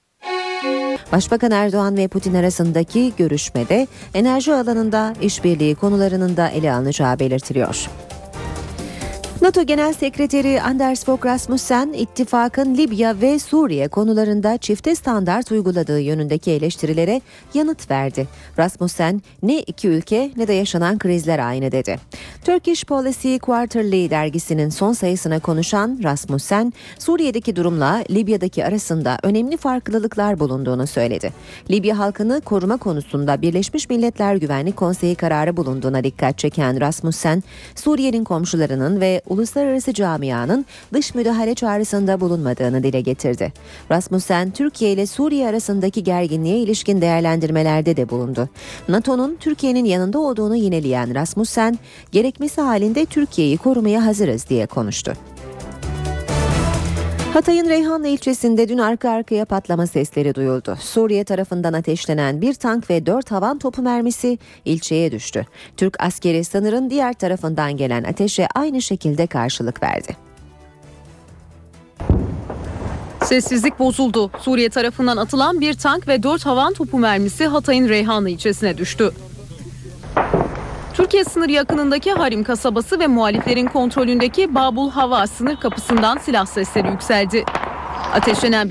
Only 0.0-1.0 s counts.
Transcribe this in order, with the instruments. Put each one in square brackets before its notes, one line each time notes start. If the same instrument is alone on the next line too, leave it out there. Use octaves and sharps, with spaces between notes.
[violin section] F#4 G#5
[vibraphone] C#4 C5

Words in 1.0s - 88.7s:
Başbakan Erdoğan ve Putin arasındaki görüşmede enerji alanında işbirliği konularının da ele alınacağı belirtiliyor. NATO Genel Sekreteri Anders Fogh Rasmussen, ittifakın Libya ve Suriye konularında çifte standart uyguladığı yönündeki eleştirilere yanıt verdi. Rasmussen, ne iki ülke ne de yaşanan krizler aynı dedi. Turkish Policy Quarterly dergisinin son sayısına konuşan Rasmussen, Suriye'deki durumla Libya'daki arasında önemli farklılıklar bulunduğunu söyledi. Libya halkını koruma konusunda Birleşmiş Milletler Güvenlik Konseyi kararı bulunduğuna dikkat çeken Rasmussen, Suriye'nin komşularının ve uluslararası camianın dış müdahale çağrısında bulunmadığını dile getirdi. Rasmussen, Türkiye ile Suriye arasındaki gerginliğe ilişkin değerlendirmelerde de bulundu. NATO'nun Türkiye'nin yanında olduğunu yineleyen Rasmussen, gerekmesi halinde Türkiye'yi korumaya hazırız diye konuştu. Hatay'ın Reyhanlı ilçesinde dün arka arkaya patlama sesleri duyuldu. Suriye tarafından ateşlenen bir tank ve dört havan topu mermisi ilçeye düştü. Türk askeri sınırın diğer tarafından gelen ateşe aynı şekilde karşılık verdi. Sessizlik bozuldu. Suriye tarafından atılan bir tank ve 4 havan topu mermisi Hatay'ın Reyhanlı ilçesine düştü. Türkiye sınır yakınındaki Harim kasabası ve muhaliflerin kontrolündeki Babul Hava sınır kapısından silah sesleri yükseldi. Ateşlenen